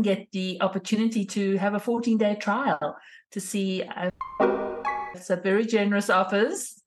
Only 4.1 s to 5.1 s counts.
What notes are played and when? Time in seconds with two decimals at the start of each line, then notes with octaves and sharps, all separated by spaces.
4.21 C6
4.40 G#3 C4 F#4 G4 A#4 B4
4.85 G#5 C#6 B6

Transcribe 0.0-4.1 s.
get the opportunity to have a 14 day trial to see uh,